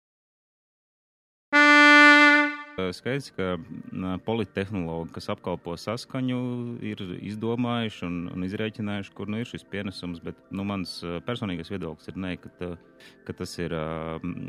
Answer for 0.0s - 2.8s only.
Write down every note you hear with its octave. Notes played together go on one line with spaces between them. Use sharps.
D4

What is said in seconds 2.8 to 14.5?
skaidrs, ka politehnologi, kas apkalpo saskaņu, ir izdomājuši un, un izrēķinājuši, kur nu ir šis pienesums, bet nu, mans personīgais viedoklis ir nē, ka, ka tas ir uh,